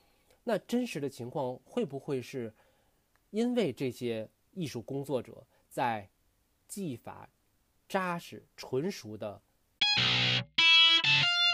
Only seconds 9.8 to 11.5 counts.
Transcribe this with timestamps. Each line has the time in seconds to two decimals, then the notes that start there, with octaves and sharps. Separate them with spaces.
9.82 G#5
9.97 B1
10.59 E4
11.04 C#3 A5
11.23 F5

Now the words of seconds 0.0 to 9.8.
那真实的情况会不会是，因为这些艺术工作者在技法扎实、纯熟的